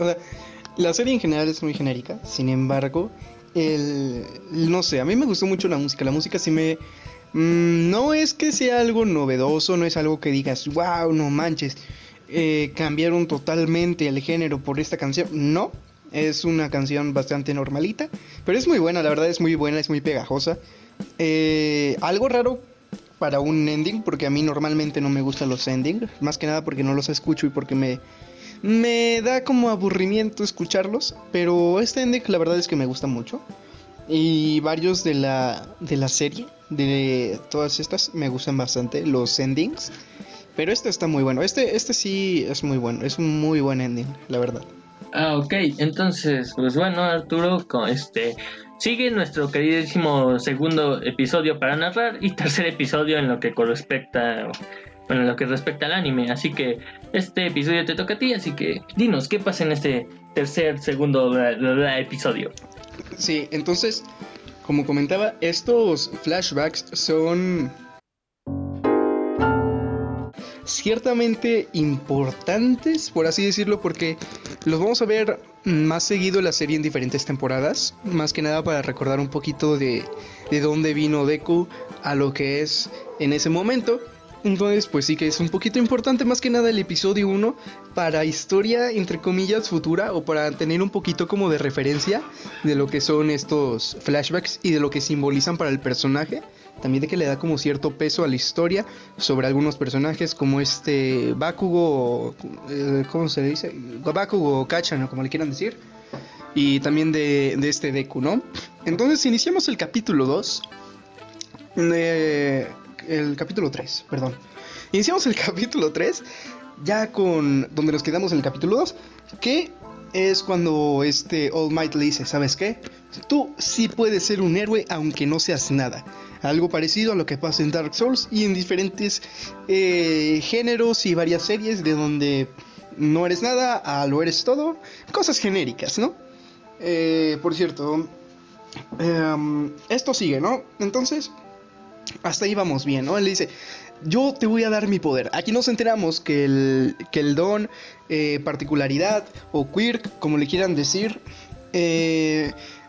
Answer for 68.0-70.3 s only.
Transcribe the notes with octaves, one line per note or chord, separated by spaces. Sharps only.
F#1
C4 D#4 F4 F#4 G#4 A#4
D#1 F2 A4 A5 F6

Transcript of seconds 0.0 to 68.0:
sea, la serie en general es muy genérica, sin embargo, el, no sé, a mí me gustó mucho la música. La música sí me... Mm, no es que sea algo novedoso, no es algo que digas, wow, no manches, eh, cambiaron totalmente el género por esta canción. No, es una canción bastante normalita, pero es muy buena, la verdad es muy buena, es muy pegajosa. Eh, algo raro para un ending, porque a mí normalmente no me gustan los endings, más que nada porque no los escucho y porque me, me da como aburrimiento escucharlos, pero este ending la verdad es que me gusta mucho. Y varios de la, de la serie, de todas estas, me gustan bastante, los endings. Pero este está muy bueno, este, este sí es muy bueno, es un muy buen ending, la verdad. Ah, ok, entonces, pues bueno, Arturo, con este Sigue nuestro queridísimo segundo episodio para narrar y tercer episodio en lo que respecta en lo que respecta al anime. Así que este episodio te toca a ti, así que dinos qué pasa en este tercer, segundo episodio. Sí, entonces, como comentaba, estos flashbacks son